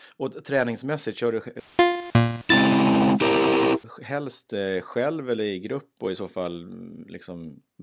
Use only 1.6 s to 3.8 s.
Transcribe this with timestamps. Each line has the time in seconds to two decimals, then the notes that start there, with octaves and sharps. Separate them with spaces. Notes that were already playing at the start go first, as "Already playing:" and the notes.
1.79 F4
2.15 A#2
2.50 G#3 C4 E4 A6
3.21 E4 G4 A#4